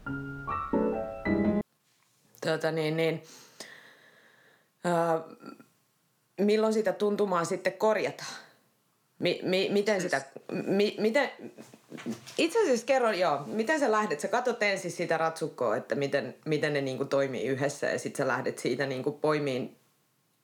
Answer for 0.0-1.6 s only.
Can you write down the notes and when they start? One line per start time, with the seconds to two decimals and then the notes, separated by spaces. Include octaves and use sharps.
0.06 C#3 F6
0.47 C#6 D6 E6 A#6
0.73 F#3 A3 C#4 D4 A4 B4
0.92 C#5 E5 G5
1.25 F1 G2 G3 G#3 E4 B6
1.45 F3 G3 G#3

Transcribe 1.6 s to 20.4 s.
Tuota, niin, niin Öö, milloin sitä tuntumaa sitten korjata? Mi, mi, miten sitä, mi, miten, itse asiassa kerro, joo, miten sä lähdet? Sä katsot ensin sitä ratsukkoa, että miten, miten ne niinku toimii yhdessä ja sitten sä lähdet siitä niinku poimiin